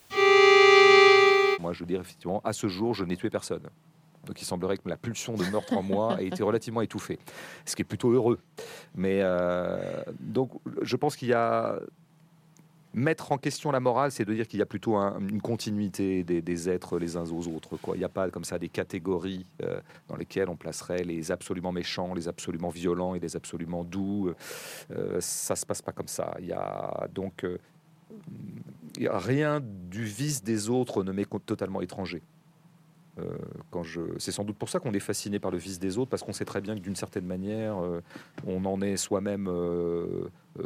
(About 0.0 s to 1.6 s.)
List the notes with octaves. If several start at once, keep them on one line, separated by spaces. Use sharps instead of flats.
G4 G#4